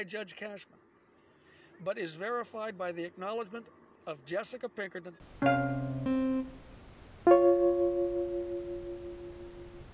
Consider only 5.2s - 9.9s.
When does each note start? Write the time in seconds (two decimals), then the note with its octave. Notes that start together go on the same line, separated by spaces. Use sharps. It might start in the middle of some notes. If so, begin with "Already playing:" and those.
5.42 C3 C#4 F5
6.06 C4
7.27 F4 C#5